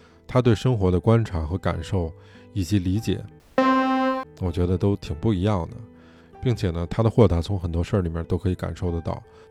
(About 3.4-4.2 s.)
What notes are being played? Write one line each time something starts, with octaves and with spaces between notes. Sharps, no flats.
C4